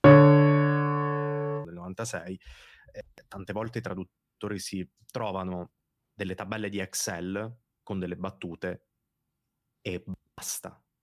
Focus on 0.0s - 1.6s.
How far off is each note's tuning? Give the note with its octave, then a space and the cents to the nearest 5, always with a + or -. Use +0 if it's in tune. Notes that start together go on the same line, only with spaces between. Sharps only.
D3 +0 C#5 +0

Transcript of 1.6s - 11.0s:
del 96, eh, tante volte i traduttori si trovano delle tabelle di Excel con delle battute e basta.